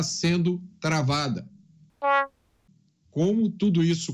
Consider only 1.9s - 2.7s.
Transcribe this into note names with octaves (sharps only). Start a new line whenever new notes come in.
C#4